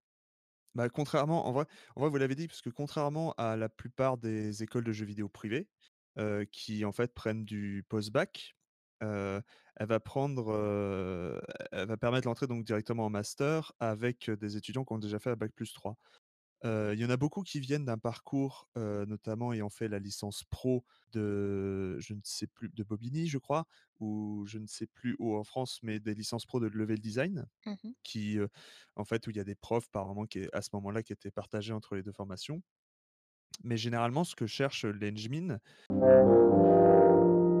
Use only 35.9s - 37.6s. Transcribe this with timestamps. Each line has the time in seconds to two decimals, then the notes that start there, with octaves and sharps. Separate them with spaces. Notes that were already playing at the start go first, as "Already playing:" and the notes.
Already playing: G2 G3 C4
36.01 G2 C3
36.18 G2
36.26 A#2
36.35 G3
36.51 G2 F3
36.67 D#4
36.85 A#4
37.01 F3
37.18 F3
37.34 D#4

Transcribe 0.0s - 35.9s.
Bah, contrairement, en vrai, en vrai, vous l'avez dit, parce que contrairement à la plupart des écoles de jeux vidéo privées, qui en fait prennent du post-bac, elle va prendre, elle va permettre l'entrée donc directement en master avec, des étudiants qui ont déjà fait un bac plus 3. il y en a beaucoup qui viennent d'un parcours, notamment ayant fait la licence pro de je ne sais plus de Bobigny, je crois, ou je ne sais plus où en France, mais des licences pro de level design Mmh qui, en fait, où il y a des profs par moment qui à ce moment-là qui étaient partagés entre les deux formations. Mais généralement, ce que cherche l'Engmin,